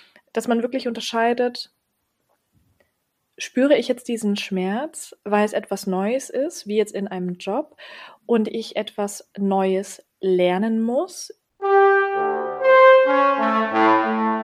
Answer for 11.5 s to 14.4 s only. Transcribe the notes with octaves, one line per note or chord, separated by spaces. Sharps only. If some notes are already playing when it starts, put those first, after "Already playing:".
G4
D2
C5
C#4
A3
A2
A3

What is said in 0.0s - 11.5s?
Dass man wirklich unterscheidet, spüre ich jetzt diesen Schmerz, weil es etwas Neues ist, wie jetzt in einem Job, und ich etwas Neues lernen muss,